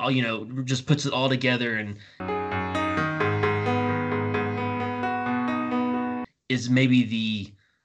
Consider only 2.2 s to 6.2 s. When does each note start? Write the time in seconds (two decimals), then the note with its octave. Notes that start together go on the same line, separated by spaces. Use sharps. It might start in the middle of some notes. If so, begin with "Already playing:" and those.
Already playing: F#2 F#3 D#4
2.28 G#4
2.51 F#2
2.75 D#4
2.97 D#3
3.20 G#2
3.43 G#2
3.66 B3
3.89 D#3
4.11 G#2
4.34 G#2
4.57 B3
4.80 B3
5.03 F#4
5.26 B2
5.48 D#4
5.71 B3
5.94 F#4